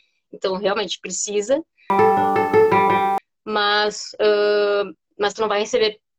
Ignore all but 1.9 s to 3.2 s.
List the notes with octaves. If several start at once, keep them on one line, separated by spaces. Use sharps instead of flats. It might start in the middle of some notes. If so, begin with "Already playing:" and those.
Already playing: G3
A4
D4
A4
A4
G3
G3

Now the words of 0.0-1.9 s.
Então, realmente precisa,